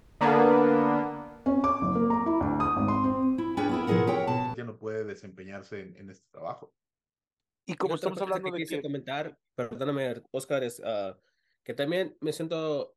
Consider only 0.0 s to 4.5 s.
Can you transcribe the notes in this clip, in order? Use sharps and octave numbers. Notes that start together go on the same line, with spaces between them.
D3 A#3 B3 D4
C#4
D6
F#1
A#3
A#5
E4
D2
D#6
G#1
C6
C4
E4
C#4 D4 G#4 B4 G5
B3 E4 A#4
B2 F3 E4 G#4 A#4 F#5
G4 A#4 C#5 F#5 G5
B2 A5